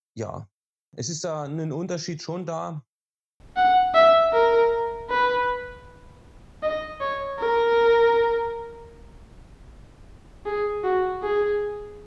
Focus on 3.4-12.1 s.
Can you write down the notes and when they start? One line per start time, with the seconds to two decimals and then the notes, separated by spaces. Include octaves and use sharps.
3.57 F#5
3.95 E5
4.33 A#4
5.10 B4
6.63 D#5
7.01 C#5
7.40 A#4
10.46 G#4
10.84 F#4
11.22 G#4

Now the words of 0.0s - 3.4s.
ja, es ist da ein Unterschied schon da,